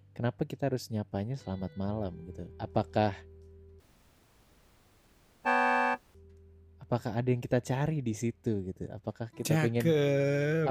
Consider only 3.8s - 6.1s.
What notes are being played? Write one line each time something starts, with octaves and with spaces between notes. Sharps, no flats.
B3 C#5 G5 A5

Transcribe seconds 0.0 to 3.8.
kenapa kita harus nyapanya selamat malam gitu? Apakah